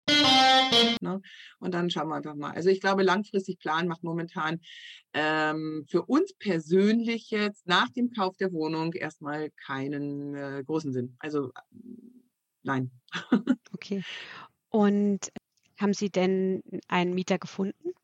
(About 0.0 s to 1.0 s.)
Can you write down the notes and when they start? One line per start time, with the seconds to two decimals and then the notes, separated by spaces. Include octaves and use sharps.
0.08 D4
0.24 C4
0.72 A#3